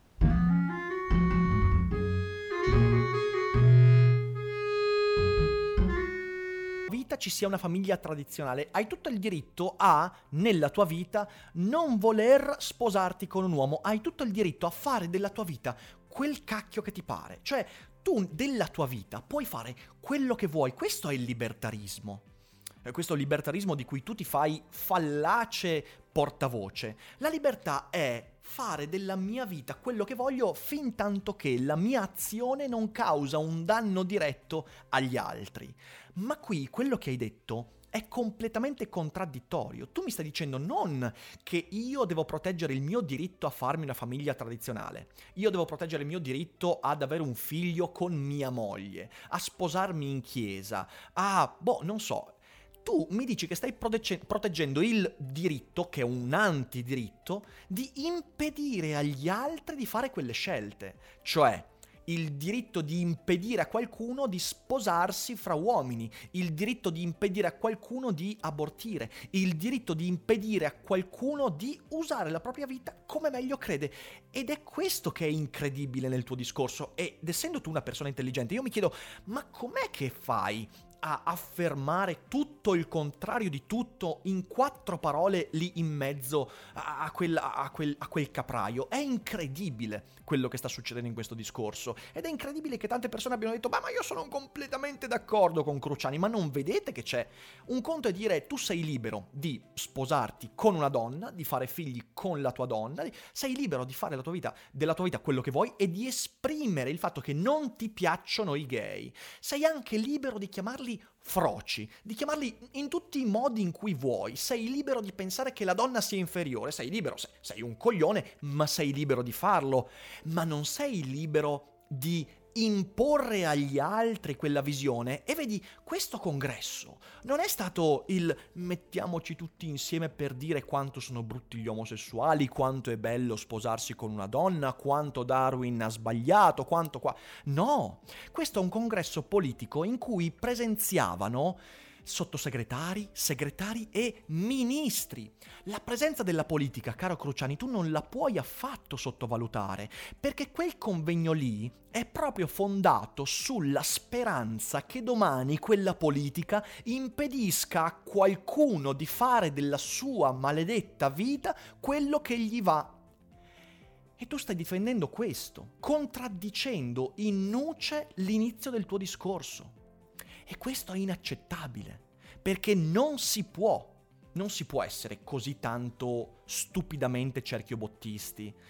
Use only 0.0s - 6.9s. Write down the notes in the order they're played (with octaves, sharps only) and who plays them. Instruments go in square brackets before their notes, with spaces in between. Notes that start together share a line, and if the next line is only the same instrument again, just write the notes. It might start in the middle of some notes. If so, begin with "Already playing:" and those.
[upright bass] D#3 [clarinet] A#3
[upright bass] F3 [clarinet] B3
[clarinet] C#4
F4
F#4
[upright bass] F3
F3
F#2
G#2
F#2
F2
[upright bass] F#2 [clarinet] G#4
[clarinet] F4
[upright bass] B2 [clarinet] F#4
[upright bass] A#2 [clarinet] G#4
[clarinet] F#4
G#4
F#4
[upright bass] B2 [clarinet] G#4
[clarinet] G#4
[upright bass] F#2
D#3
F#3
[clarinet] F4
F#4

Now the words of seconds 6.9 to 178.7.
vita ci sia una famiglia tradizionale. Hai tutto il diritto a, nella tua vita, non voler sposarti con un uomo. Hai tutto il diritto a fare della tua vita quel cacchio che ti pare. Cioè, tu della tua vita puoi fare quello che vuoi. Questo è il libertarismo. Eh, questo libertarismo di cui tu ti fai fallace portavoce. La libertà è fare della mia vita quello che voglio fin tanto che la mia azione non causa un danno diretto agli altri. Ma qui quello che hai detto è completamente contraddittorio. Tu mi stai dicendo non che io devo proteggere il mio diritto a farmi una famiglia tradizionale, io devo proteggere il mio diritto ad avere un figlio con mia moglie, a sposarmi in chiesa, a, boh, non so, tu mi dici che stai protegge- proteggendo il diritto, che è un antidiritto, di impedire agli altri di fare quelle scelte. Cioè, il diritto di impedire a qualcuno di sposarsi fra uomini, il diritto di impedire a qualcuno di abortire, il diritto di impedire a qualcuno di usare la propria vita come meglio crede. Ed è questo che è incredibile nel tuo discorso. Ed essendo tu una persona intelligente, io mi chiedo, ma com'è che fai a affermare tutto il contrario di tutto in quattro parole lì in mezzo a, quel, a, quel, a, quel, capraio. È incredibile quello che sta succedendo in questo discorso ed è incredibile che tante persone abbiano detto ma io sono completamente d'accordo con Cruciani, ma non vedete che c'è? Un conto è dire tu sei libero di sposarti con una donna, di fare figli con la tua donna, sei libero di fare tua vita, della tua vita quello che vuoi e di esprimere il fatto che non ti piacciono i gay. Sei anche libero di chiamarli chiamarli froci, di chiamarli in tutti i modi in cui vuoi. Sei libero di pensare che la donna sia inferiore, sei libero, sei, sei un coglione, ma sei libero di farlo. Ma non sei libero di imporre agli altri quella visione. E vedi, questo congresso non è stato il mettiamoci tutti insieme per dire quanto sono brutti gli omosessuali, quanto è bello sposarsi con una donna, quanto Darwin ha sbagliato, quanto qua. No, questo è un congresso politico in cui presenziavano sottosegretari, segretari e ministri. La presenza della politica, caro Cruciani, tu non la puoi affatto sottovalutare, perché quel convegno lì è proprio fondato sulla speranza che domani quella politica impedisca a qualcuno di fare della sua maledetta vita quello che gli va e tu stai difendendo questo, contraddicendo in nuce l'inizio del tuo discorso. E questo è inaccettabile, perché non si può, non si può essere così tanto stupidamente cerchiobottisti.